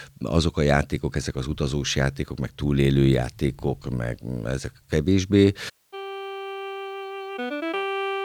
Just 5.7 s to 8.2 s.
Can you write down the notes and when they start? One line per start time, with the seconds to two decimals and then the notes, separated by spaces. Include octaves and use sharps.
5.93 G4
7.38 B3
7.50 D4
7.62 E4
7.73 G4